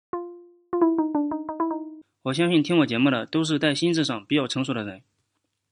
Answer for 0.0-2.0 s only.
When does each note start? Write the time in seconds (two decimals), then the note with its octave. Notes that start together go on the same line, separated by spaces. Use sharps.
0.13 F4
0.73 F4
0.82 E4
0.98 D#4
1.15 D4
1.31 D#4
1.49 D#4
1.60 E4
1.71 D#4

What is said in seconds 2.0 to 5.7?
我相信听我节目的都是在心智上比较成熟的人。